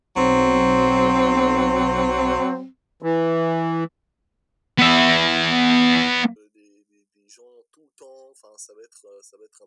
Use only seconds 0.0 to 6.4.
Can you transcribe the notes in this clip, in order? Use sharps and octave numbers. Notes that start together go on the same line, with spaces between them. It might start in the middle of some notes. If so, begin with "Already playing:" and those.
B1 F#3 C4
E3
B3 E5